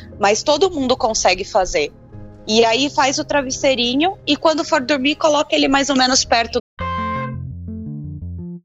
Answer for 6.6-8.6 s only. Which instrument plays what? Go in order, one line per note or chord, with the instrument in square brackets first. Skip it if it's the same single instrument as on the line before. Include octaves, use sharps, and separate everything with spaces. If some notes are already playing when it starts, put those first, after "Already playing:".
[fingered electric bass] F2 [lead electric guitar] C5
[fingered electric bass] A3
C3
F2
F2
A3
D3
F2
F2
F3